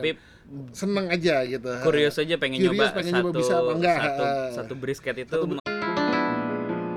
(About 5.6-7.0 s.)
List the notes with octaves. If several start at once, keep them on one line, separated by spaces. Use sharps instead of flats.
G#3 F4
E4
F3
D4
B3
E4
A#2
G#3
F3